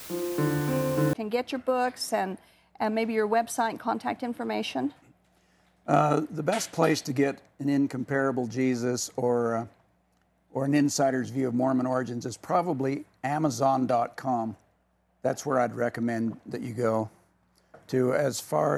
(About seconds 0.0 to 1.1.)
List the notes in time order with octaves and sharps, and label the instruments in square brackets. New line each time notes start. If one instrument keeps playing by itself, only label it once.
[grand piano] F3
D3
C4
D3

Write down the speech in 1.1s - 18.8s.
can get your books and, and maybe your website and contact information? Uh, the best place to get an incomparable Jesus or, uh, or an insider's view of Mormon origins is probably Amazon.com. That's where I'd recommend that you go to. As far